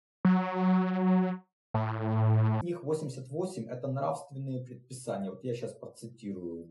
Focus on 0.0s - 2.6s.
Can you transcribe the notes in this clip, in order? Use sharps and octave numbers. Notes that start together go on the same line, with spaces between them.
F#3
A2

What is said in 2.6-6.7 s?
них 88 это нравственные предписания. Вот я сейчас процитирую